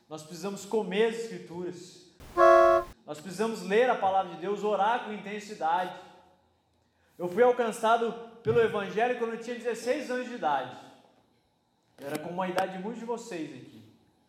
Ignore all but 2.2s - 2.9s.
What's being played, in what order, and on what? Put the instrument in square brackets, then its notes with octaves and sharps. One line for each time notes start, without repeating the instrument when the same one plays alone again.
[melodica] F4 C#5 E5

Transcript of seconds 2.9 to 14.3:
Nós precisamos ler a palavra de Deus, orar com intensidade. Eu fui alcançado pelo Evangelho quando eu tinha 16 anos de idade. Eu era como a idade de muitos de vocês aqui.